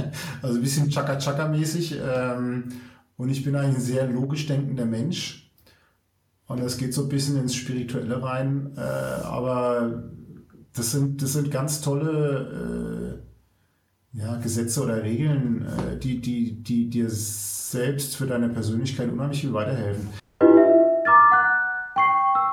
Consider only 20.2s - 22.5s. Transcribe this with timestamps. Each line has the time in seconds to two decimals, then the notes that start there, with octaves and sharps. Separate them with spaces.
20.41 D4 E4 F4 G4 B4 D#5
20.57 E5
21.05 A#5 D6 F6 A6
21.31 F#5 F#6
21.96 G5 C#6 C7
22.35 E6